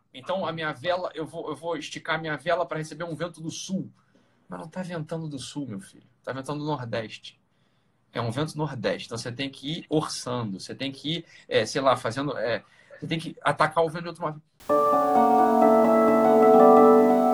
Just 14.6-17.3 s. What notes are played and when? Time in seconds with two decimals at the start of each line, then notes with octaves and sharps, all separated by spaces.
14.69 D3 D5
14.92 C#4 F#5
15.15 A#3 F#5
15.38 E4 F#5
15.61 D3 E5
15.84 C#4 E5
16.08 D3 E5
16.24 F#5
16.30 B3
16.42 E5
16.54 G3
16.59 D5
16.76 D3 E5
16.99 D3
17.10 F#5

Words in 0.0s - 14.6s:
Então a minha vela, eu vou, eu vou esticar minha vela para receber um vento do sul. Mas não está ventando do sul, meu filho. Está ventando do nordeste é um vento nordeste, então você tem que ir orçando, você tem que ir, é, sei lá, fazendo. É, você tem que atacar o vento de outro modo.